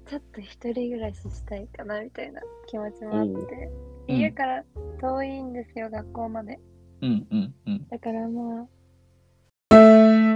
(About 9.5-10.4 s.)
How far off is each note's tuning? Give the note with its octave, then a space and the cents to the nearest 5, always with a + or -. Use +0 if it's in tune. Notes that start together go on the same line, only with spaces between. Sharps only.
A3 +0 E5 +0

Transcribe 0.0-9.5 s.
ちょっと一人暮らししたいかなみたいな気持ちもあって。うん家から遠いんですよ、学校まで。うんうんうん。だからまあ。